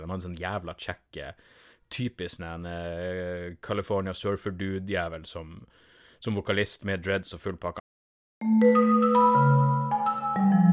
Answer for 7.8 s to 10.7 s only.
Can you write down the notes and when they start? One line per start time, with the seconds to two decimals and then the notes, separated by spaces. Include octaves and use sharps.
8.41 A3
8.62 B4
8.75 D#6
9.02 E6
9.15 B5
9.35 C#3
9.91 G#5
10.06 E6
10.36 G3
10.52 F3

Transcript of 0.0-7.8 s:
De var en sånn jævla kjekke, typisk en uh, California surfer-dude-jævel som, som, vokalist med dreads og full pakke.